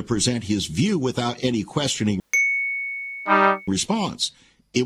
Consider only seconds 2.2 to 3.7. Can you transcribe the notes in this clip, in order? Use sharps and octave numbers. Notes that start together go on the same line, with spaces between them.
C#7
G3 D#4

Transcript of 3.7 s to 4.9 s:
response, it